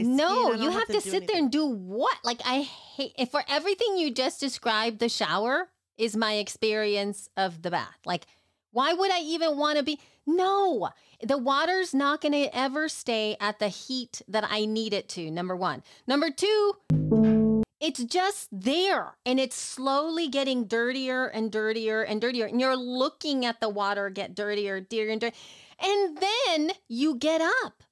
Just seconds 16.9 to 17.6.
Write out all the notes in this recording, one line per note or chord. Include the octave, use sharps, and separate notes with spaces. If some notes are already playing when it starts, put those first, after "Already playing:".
Already playing: G#1
A3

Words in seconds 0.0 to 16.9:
skin. No, you have to, do sit there and do what? Like I hate if for everything you just described, the shower is my experience of the bath. Like, why would I even want to be? No, the water's not going to ever stay at the heat that I need it to. Number one. Number two,